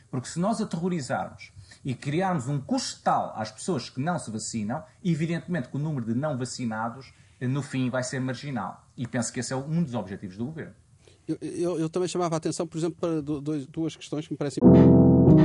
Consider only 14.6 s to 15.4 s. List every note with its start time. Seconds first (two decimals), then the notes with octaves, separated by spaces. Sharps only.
14.61 F2 C3 E3 G3 B3
15.25 D#3 F#3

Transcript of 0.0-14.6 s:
Porque se nós aterrorizarmos e criarmos um custo tal às pessoas que não se vacinam, evidentemente que o número de não vacinados eh, no fim vai ser marginal. E penso que esse é um dos objetivos do governo. Eu, eu, eu, também chamava a atenção, por exemplo, para dois, duas questões que me parecem